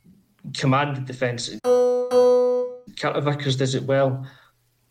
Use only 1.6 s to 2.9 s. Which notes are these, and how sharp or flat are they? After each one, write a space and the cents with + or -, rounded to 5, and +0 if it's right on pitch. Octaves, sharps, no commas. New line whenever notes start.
B3 +5
B3 +10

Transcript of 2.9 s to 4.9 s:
Carter Vickers does it well,